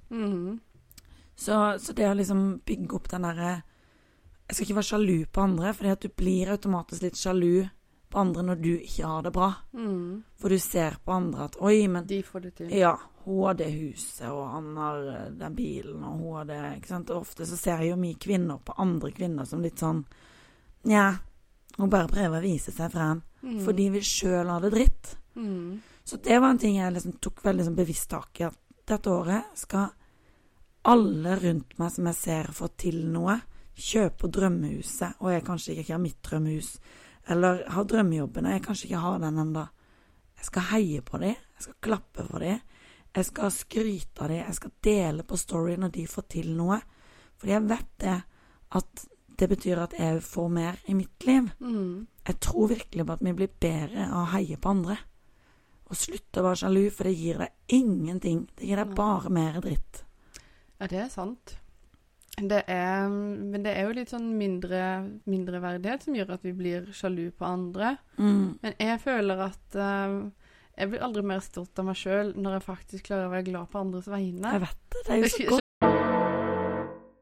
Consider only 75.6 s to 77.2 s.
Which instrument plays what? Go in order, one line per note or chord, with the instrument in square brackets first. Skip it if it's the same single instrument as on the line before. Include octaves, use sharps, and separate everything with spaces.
[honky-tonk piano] F#1 D#4 E4 A4 B4 D6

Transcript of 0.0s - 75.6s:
Mm. Så, så det å liksom bygge opp den derre Jeg skal ikke være sjalu på andre, fordi at du blir automatisk litt sjalu på andre når du ikke har det bra. Mm. For du ser på andre at Oi, men De får det til. ja, hun har det huset, og han har eh, den bilen, og hun har det Ikke sant. Og ofte så ser jeg jo mye kvinner på andre kvinner som litt sånn Nja, hun bare prøver å vise seg frem. Mm. For de vil sjøl ha det dritt. mm. Så det var en ting jeg liksom tok veldig sånn bevisst tak i. At dette året skal alle rundt meg som jeg ser får til noe, kjøpe drømmehuset, og jeg kanskje ikke har mitt drømmehus, eller har drømmejobben, og jeg kanskje ikke har den ennå. Jeg skal heie på dem, jeg skal klappe for dem, jeg skal skryte av dem, jeg skal dele på story når de får til noe. Fordi jeg vet det, at det betyr at jeg får mer i mitt liv. Mm. Jeg tror virkelig på at vi blir bedre av å heie på andre. Og slutte å være sjalu, for det gir deg ingenting. Det gir deg bare mer dritt. Ja, det er sant. Det er, men det er jo litt sånn mindre mindreverdighet som gjør at vi blir sjalu på andre. Mm. Men jeg føler at eh, jeg blir aldri mer stolt av meg sjøl når jeg faktisk klarer å være glad på andres vegne. Jeg vet det. Det er jo så godt.